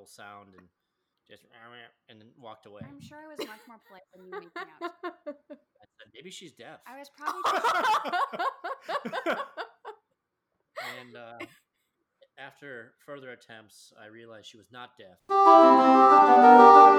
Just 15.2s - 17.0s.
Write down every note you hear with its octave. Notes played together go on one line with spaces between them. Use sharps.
G4
E4
C4
C4
G4
D4
B3
A#4
G4
D4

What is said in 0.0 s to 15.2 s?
sound and just and then walked away. I'm sure I was much more polite than you making out. I said, Maybe she's deaf. I was probably just and uh, after further attempts, I realized she was not deaf.